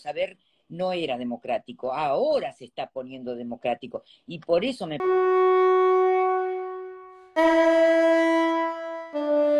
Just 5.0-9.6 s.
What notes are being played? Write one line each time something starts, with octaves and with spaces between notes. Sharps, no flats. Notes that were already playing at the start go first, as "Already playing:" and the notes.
Already playing: F#4
E4
D4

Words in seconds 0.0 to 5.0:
saber no era democrático, ahora se está poniendo democrático y por eso me